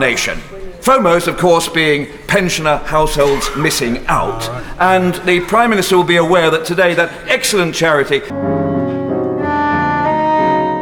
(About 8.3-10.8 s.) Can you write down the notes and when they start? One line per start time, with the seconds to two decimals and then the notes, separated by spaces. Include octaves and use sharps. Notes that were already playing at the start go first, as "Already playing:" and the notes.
Already playing: G1 C#4
8.42 G2 E3 G#3
8.75 B2
9.08 G3 C4 D#4 F#4
9.40 F1 D4
9.72 F2 D3 F3 A#3
10.05 D2 D#4
10.38 C#3 F#3 B3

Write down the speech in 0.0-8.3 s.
nation? FOMOs, of course, being pensioner households missing out. And the Prime Minister will be aware that today that excellent charity,